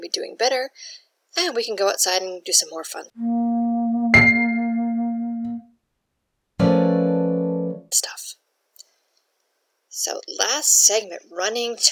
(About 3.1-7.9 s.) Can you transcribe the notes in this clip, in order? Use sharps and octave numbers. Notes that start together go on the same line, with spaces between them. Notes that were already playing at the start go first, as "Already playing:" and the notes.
A#3
C7
F3 A3 C#4 A#4 B4 D5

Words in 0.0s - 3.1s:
to be doing better and we can go outside and do some more fun